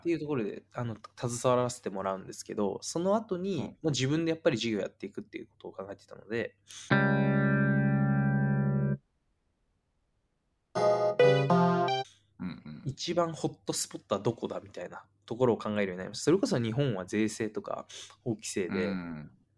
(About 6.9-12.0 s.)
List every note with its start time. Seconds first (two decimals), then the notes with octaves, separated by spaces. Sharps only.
6.91 C#2 G3
10.76 B2 F3 G#3
11.19 C#3 G3 B4
11.50 C3 F3
11.88 G5